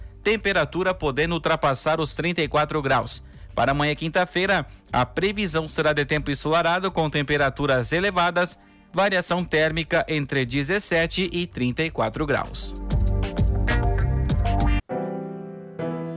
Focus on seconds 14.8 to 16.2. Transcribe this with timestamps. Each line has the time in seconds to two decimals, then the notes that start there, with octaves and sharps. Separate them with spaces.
14.89 E3 G3 C4 F#4
15.79 E3 B3 E4